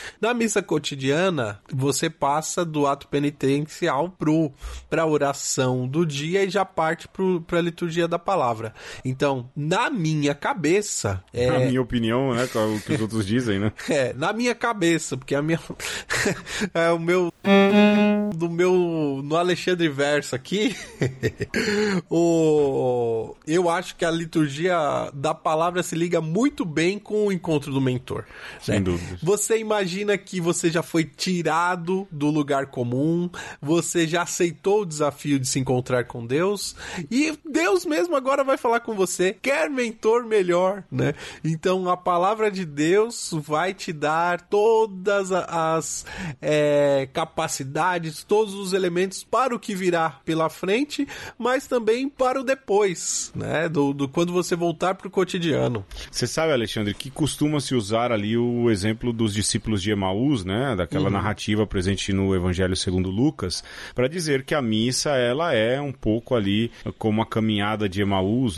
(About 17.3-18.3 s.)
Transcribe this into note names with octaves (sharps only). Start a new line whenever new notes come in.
G3
G#3